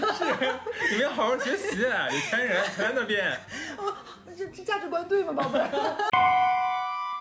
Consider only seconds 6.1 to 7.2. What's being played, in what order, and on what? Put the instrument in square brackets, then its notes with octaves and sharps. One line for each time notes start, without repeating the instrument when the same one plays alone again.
[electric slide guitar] F#5 [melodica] B5 D6 [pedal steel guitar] C6